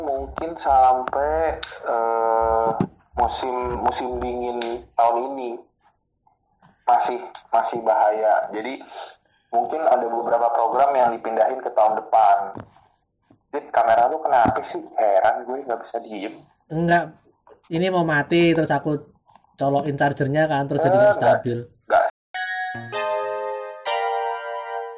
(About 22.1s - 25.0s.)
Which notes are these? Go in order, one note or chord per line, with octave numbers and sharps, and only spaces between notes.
F#5 G#6 A#6
A#2
G#4 C5 D#5 A5
A#4 D5 F5 G5 A#5 B5